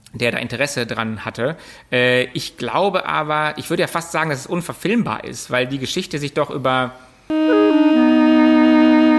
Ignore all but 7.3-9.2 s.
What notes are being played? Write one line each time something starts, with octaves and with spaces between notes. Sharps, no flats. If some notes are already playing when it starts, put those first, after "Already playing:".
Already playing: D#4
B4
G#4
D4
B3